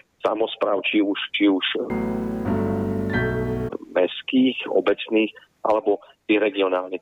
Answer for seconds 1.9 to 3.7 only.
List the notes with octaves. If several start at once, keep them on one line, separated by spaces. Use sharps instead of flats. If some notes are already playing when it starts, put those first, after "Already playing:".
Already playing: A1 A2 F#3 B3 C7
G1 G2 F#3 A3
A6
B1 B2 A3 G6 B6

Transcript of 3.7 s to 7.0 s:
mestských, obecných, alebo tých regionálnych.